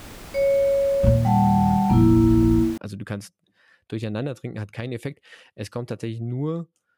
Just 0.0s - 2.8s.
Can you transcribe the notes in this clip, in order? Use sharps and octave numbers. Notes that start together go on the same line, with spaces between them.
C#5
D#2 A#2
G3 F#5 A5
F1 A#1 A#3 E4